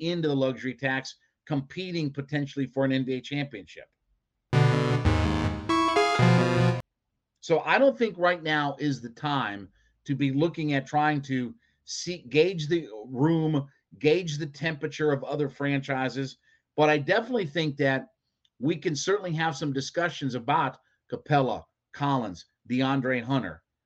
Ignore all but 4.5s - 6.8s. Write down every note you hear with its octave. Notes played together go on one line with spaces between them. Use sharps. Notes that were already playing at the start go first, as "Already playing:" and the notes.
B2 D3
D#2 G#2
E4 C#6
G#4 F5
B2 F3